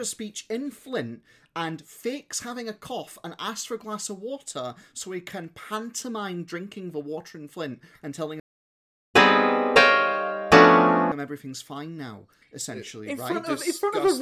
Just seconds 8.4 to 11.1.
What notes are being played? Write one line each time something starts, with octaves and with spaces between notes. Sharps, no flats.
G3 B3 C4 D#4 G#4 B4
C5 C#5 D#5 F5 G5
F3 A3 B3 C#4 D4 F#4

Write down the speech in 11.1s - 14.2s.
him everything's fine now, essentially, in right? front of in front of a